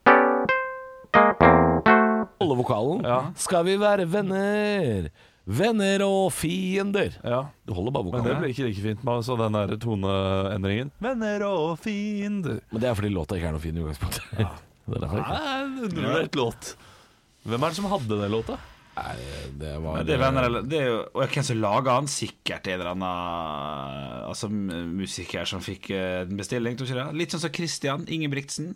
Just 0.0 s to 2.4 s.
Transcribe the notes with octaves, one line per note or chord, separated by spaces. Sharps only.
B3 C#4 G4 A4 D5
C5
G#3 A#3 D#5
E2 A#3 C4
A3 F#4 C5